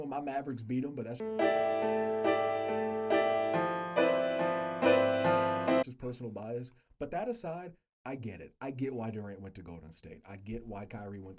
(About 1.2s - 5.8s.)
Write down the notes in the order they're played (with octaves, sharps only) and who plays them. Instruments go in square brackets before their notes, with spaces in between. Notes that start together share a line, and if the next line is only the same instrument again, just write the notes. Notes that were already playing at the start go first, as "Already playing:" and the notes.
Already playing: [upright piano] A3
E4 G4 D5
A3
E4 G4 D5
A3
E4 G4 D5
F3
C4 E4 B4 D5
F3
C4 E4 B4 D5
F3
C4 E4